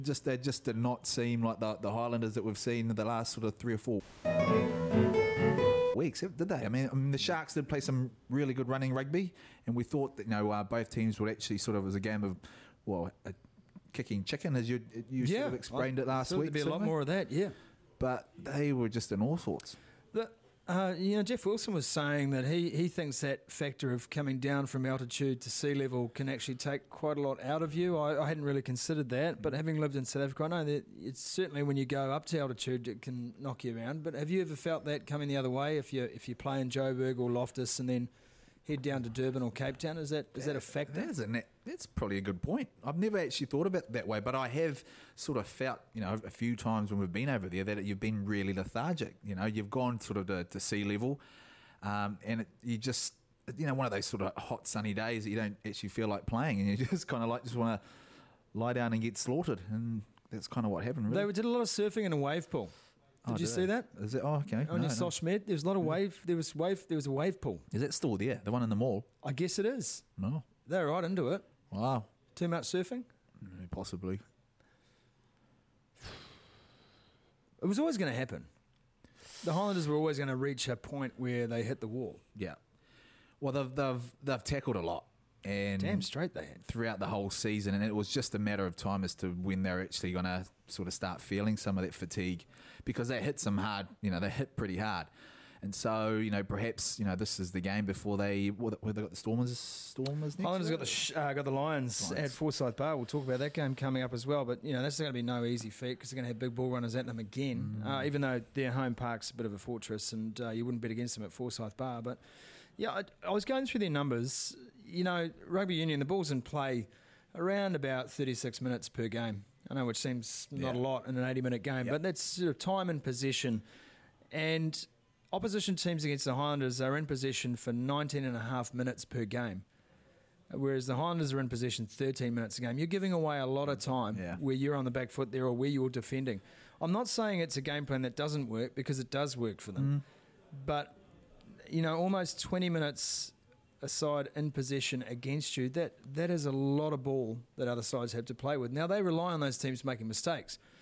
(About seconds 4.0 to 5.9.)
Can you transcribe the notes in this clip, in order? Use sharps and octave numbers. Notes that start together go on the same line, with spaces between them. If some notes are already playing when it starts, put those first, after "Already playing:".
E2 D#5
C#5
B2 F#3 A3
B4
E2
B2 F#3 A3
D#2 A4
C#3 F#3 A3
D#2 B4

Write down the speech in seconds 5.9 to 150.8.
weeks, did they? I mean, I mean the Sharks did play some really good running rugby, and we thought that you know uh, both teams would actually sort of it was a game of well. A, Kicking chicken, as you you sort of explained it last week. There'd be a lot more of that, yeah. But they were just in all sorts. The, uh, you know, Jeff Wilson was saying that he, he thinks that factor of coming down from altitude to sea level can actually take quite a lot out of you. I, I hadn't really considered that, but having lived in South Africa, I know that it's certainly when you go up to altitude, it can knock you around. But have you ever felt that coming the other way? If you if you play in Joburg or Loftus and then head down to Durban or Cape Town, is that is that a factor? That is a net, that's probably a good point. I've never actually thought about it that way, but I have sort of felt, you know, a few times when we've been over there that you've been really lethargic. You know, you've gone sort of to, to sea level, um, and it, you just, you know, one of those sort of hot sunny days that you don't actually feel like playing, and you just kind of like just want to lie down and get slaughtered, and that's kind of what happened. Really. They did a lot of surfing in a wave pool. Oh, Did Oh, you see that? Is it? Oh, okay. On No, your no. Sosh Med, there was a lot of wave. There was wave. There was a wave pool. Is it still there? The one in the mall? I guess it is. No. They're right into it. Wow. Too much surfing. Possibly. It was always going to happen. The Highlanders were always going to reach a point where they hit the wall. Yeah. Well, they've they've they've tackled a lot, and Damn straight they had. throughout the whole season, and it was just a matter of time as to when they're actually going to sort of start feeling some of that fatigue, because they hit some hard. You know, they hit pretty hard, and so you know perhaps you know this is the game before they where they got the Stormers. Stormers next. Highlanders got the sh- uh, got the Lions, Lions. at Forsyth Barr. We'll talk about that game coming up as well. But you know that's going to be no easy feat because they're going to have big ball runners at them again. Uh, even though their home park's a bit of a fortress, and uh, you wouldn't bet against them at Forsyth Barr. But yeah, I, I was going through their numbers. You know, rugby union, the ball's in play around about 36 minutes per game. I know, which seems not a lot in an 80 minute game, Yeah. but that's sort of time and possession. And opposition teams against the Highlanders are in possession for 19 and a half minutes per game. Whereas the Highlanders are in possession 13 minutes a game. You're giving away a lot of time Yeah. where you're on the back foot there or where you're defending. I'm not saying it's a game plan that doesn't work because it does work for them. Mm-hmm. But, you know, almost 20 minutes aside in possession against you, that, that is a lot of ball that other sides have to play with. Now, they rely on those teams making mistakes.